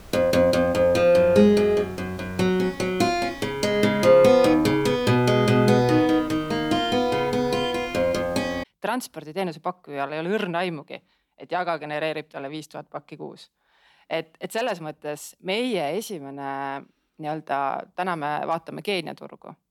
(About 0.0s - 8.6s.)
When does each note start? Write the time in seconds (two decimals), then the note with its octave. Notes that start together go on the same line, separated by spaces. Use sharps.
0.13 F2
0.33 F2
0.53 F2
0.75 F2
0.95 F3
1.15 F#2
1.36 G#3
1.57 F#2
1.77 F#2
1.98 F#2
2.19 F#2
2.39 F#3
2.60 C#4
2.80 F#3
3.00 F4
3.22 C#4
3.42 C#3
3.63 G#3
3.83 C#3
4.03 F3
4.24 B3
4.44 D#2
4.65 C#3
4.85 B3
5.07 B2
5.27 G#3
5.48 B2
5.68 B3
5.89 D#3
6.09 D#3
6.30 D#3
6.50 A#3
6.71 F4
6.92 B3
7.12 C#3
7.33 B3
7.52 F4
7.74 F4
7.95 F2
8.14 F2
8.36 C#4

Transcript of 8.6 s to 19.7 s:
transporditeenuse pakkujal ei ole õrna aimugi, et Jaga genereerib talle viis tuhat pakki kuus. et, et selles mõttes meie esimene nii-öelda, täna me vaatame Keenia turgu